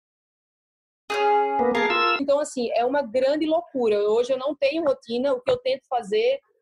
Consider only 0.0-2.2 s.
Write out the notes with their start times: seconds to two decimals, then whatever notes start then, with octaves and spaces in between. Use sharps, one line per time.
1.10 C#4 G4 G#4
1.59 A#3 B3
1.75 G#4 A#4 F5 A5
1.90 F4 E6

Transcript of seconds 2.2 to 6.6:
Então, assim, é uma grande loucura. Hoje eu não tenho rotina, o que eu tento fazer